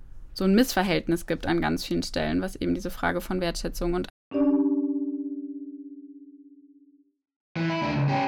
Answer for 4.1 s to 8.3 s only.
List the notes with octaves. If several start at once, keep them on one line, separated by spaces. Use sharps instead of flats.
C#4 D4 G4 D5
E3
E4
D#2 D4
C#2
C#4 G4